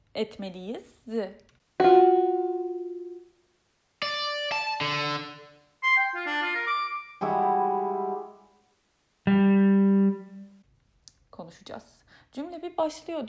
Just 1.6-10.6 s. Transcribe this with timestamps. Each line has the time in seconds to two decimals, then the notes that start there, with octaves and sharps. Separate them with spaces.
1.80 F4 F#4
4.02 D5
4.52 A5
4.81 D3
5.83 C6
5.97 G5
6.15 F4
6.26 D4
6.42 F4
6.55 A#4
6.67 D6
7.21 G3 G#3 E4 F#4
9.27 G3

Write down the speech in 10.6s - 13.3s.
konuşacağız. Cümle bir başlıyor.